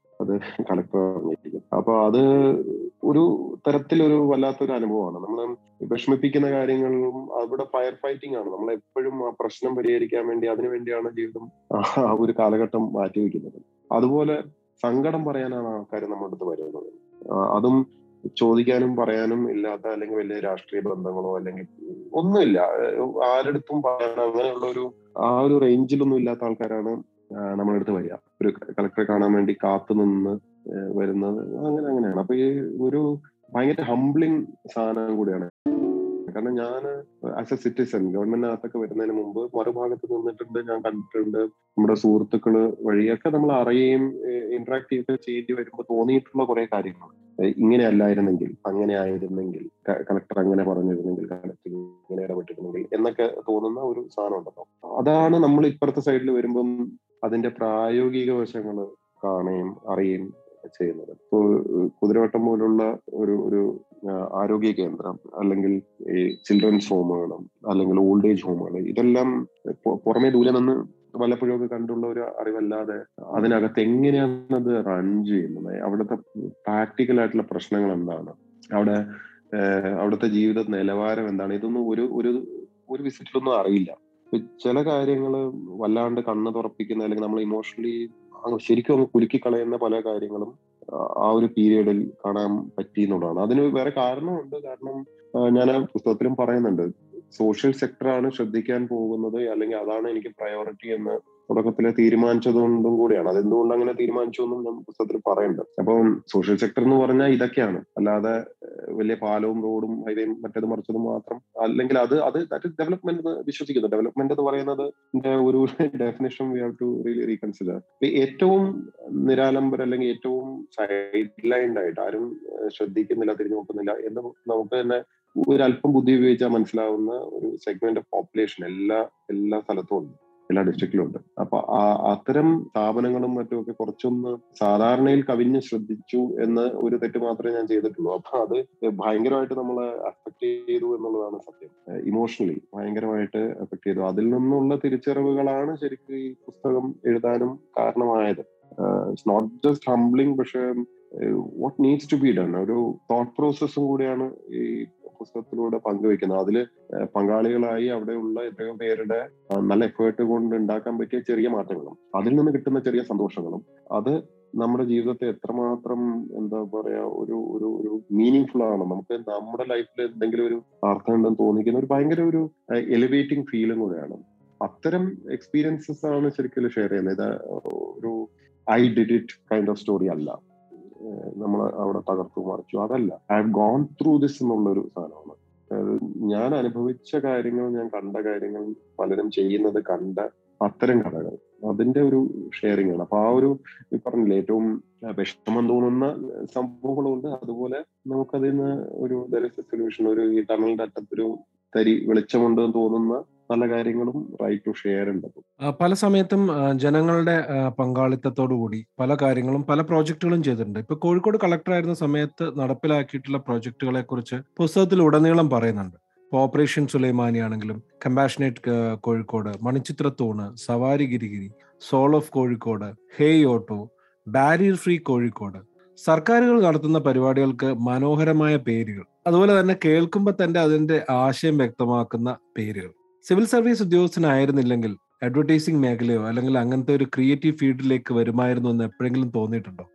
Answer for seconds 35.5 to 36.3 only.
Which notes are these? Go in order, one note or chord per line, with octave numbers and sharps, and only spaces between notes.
D4
E4
C#4
F#4